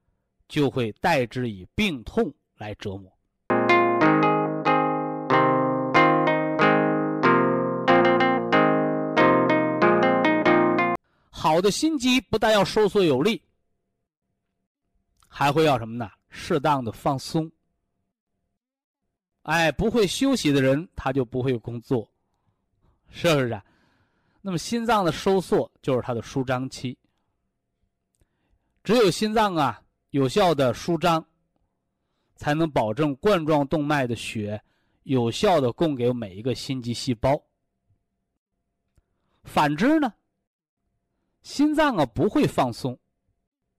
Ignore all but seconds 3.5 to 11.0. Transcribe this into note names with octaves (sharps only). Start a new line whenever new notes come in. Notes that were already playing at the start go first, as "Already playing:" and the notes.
Already playing: A#2 G#3 C4
F4
D#3 G#3 C4 D#4
G#4
D#3 C4 G#4
C3 D#3 C4
D#3 C4 F4
D#4
D#3 G#3 C4
C3 F3 A#3
A#2 F3 A#3 C4
C4
C4
D#3 G#3 C4
C3 F3 A#3 D#4
D#4
A#2 F3 G#3
C4
D#4
A#2 F3 C4 D#4
F4